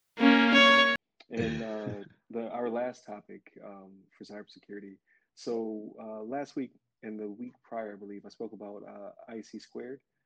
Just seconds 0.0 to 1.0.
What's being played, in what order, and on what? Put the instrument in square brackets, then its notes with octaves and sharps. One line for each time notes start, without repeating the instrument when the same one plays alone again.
[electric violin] A#3 C#4
C#5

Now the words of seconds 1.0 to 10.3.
and uh, the our last topic um, for cybersecurity. So uh, last week and the week prior, I believe, I spoke about uh, ISC squared,